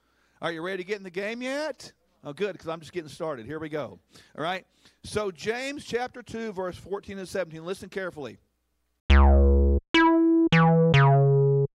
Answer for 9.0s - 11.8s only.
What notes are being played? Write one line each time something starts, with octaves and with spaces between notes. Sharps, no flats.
C#2
E4
E3
C#3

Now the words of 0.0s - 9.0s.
Are you ready to get in the game yet? Oh, good, because I'm just getting started. Here we go. All right. So, James chapter 2, verse 14 and 17. Listen carefully.